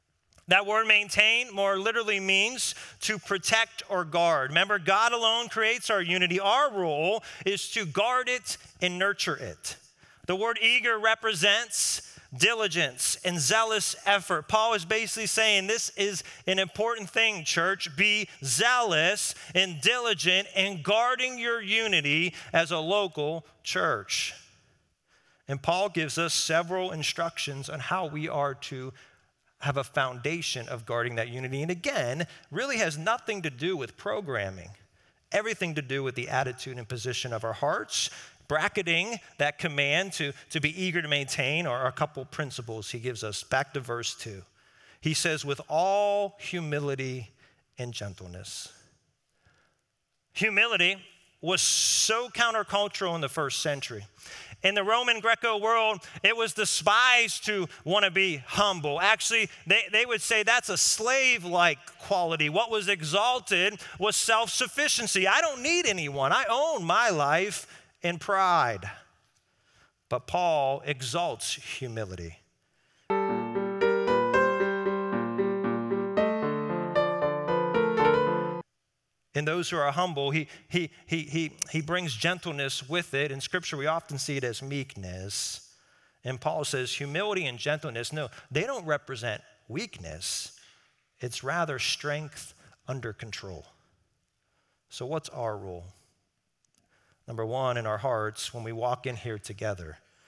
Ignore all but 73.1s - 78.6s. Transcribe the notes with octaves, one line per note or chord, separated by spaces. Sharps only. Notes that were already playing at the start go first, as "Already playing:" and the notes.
Already playing: G3 A4
A#2
G3
G3 A#4
A#2 B4
G3 C5
G3
G3
A#2
G3
A#2
G3
A3 D#5
D3
F3
F3 D5
D3 D5
F3 B4
A3 A#4
D3 A4
A#4
B4
F3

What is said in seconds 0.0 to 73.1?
That word maintain more literally means to protect or guard. Remember, God alone creates our unity. Our role is to guard it and nurture it. The word eager represents diligence and zealous effort. Paul is basically saying this is an important thing, church. Be zealous and diligent in guarding your unity as a local church. And Paul gives us several instructions on how we are to have a foundation of guarding that unity. And again, really has nothing to do with programming, everything to do with the attitude and position of our hearts. Bracketing that command to, to be eager to maintain are a couple principles he gives us. Back to verse 2. He says, with all humility and gentleness. Humility was so countercultural in the first century. In the Roman Greco world, it was despised to want to be humble. Actually, they, they would say that's a slave like quality. What was exalted was self sufficiency. I don't need anyone, I own my life in pride. But Paul exalts humility.